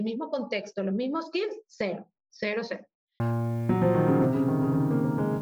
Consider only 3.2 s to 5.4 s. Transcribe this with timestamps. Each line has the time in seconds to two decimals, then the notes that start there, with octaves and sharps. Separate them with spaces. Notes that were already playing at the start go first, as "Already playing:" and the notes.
Already playing: A#2
3.69 F#3
3.82 F3
3.94 D#3
4.08 C#3
4.20 C3
4.34 C#3
4.48 D#3
4.62 C#3
4.72 D#3
4.76 C#3
4.91 A#3
5.04 A#3
5.18 G#3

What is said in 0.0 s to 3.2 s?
mismo contexto, los mismos skills, cero, cero, cero.